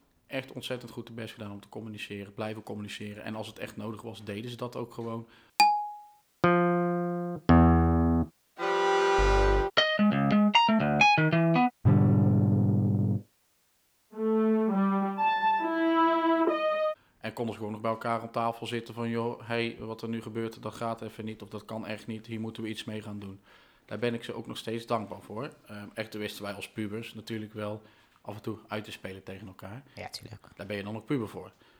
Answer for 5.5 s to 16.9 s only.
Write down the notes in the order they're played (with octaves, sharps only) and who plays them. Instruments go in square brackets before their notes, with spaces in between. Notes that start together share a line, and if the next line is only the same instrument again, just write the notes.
[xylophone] G#5
[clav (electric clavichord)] F3
E2
[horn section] F3 G3 B4 [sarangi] G4
[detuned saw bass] G1
[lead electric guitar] D#5
G#3
C#2
G#3
A#5
A3
D2
G#5
D#3
E3
B3
[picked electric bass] G#2 B2 D3 G3
[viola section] A3
G3
A5
E4
D#5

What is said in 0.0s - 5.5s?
echt ontzettend goed de best gedaan om te communiceren, blijven communiceren. En als het echt nodig was, deden ze dat ook gewoon.